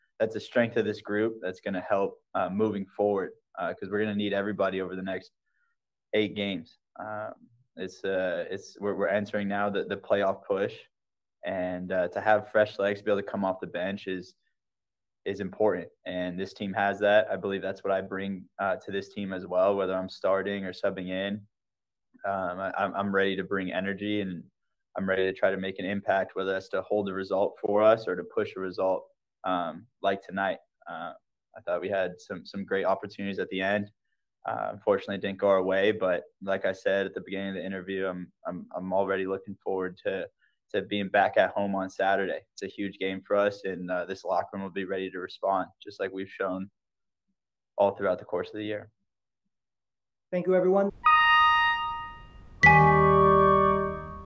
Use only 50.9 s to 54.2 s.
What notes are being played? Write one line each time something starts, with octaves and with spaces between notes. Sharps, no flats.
A#5 D#6
D#2 G3 D#4 D5 G#5 C#6 B6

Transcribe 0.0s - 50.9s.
that's a strength of this group that's gonna help uh, moving forward because uh, we're gonna need everybody over the next eight games. Um, it's uh it's we're, we're entering now the the playoff push, and uh, to have fresh legs be able to come off the bench is is important. And this team has that. I believe that's what I bring uh, to this team as well, whether I'm starting or subbing in. Um, I, I'm ready to bring energy and I'm ready to try to make an impact, whether that's to hold the result for us or to push a result um, like tonight. Uh, I thought we had some some great opportunities at the end. Uh, unfortunately, didn't go our way, but like I said at the beginning of the interview, I'm I'm I'm already looking forward to to being back at home on Saturday. It's a huge game for us, and uh, this locker room will be ready to respond, just like we've shown all throughout the course of the year. Thank you, everyone.